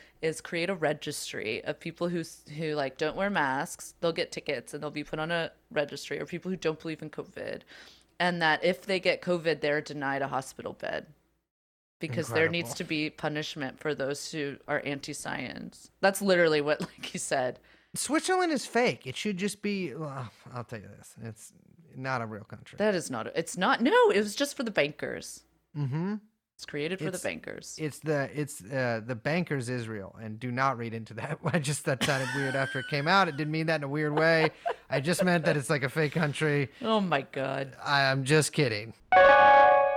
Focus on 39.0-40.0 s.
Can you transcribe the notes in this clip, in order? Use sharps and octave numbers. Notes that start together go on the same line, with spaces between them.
C#5 D5 F#5 G#5 C#6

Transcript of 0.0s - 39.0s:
is create a registry of people who who like don't wear masks. They'll get tickets and they'll be put on a registry, or people who don't believe in COVID, and that if they get COVID, they're denied a hospital bed. because there needs to be punishment for those who are anti-science. That's literally what like he said. Switzerland is fake. It should just be. Well, I'll tell you this: it's not a real country. That is not. It's not. No, it was just for the bankers. mm-hmm. It's created for It's- the bankers. It's the it's uh, the bankers Israel, and do not read into that. I just that sounded weird after it came out. It didn't mean that in a weird way. I just meant that it's like a fake country. oh my god. I'm just kidding.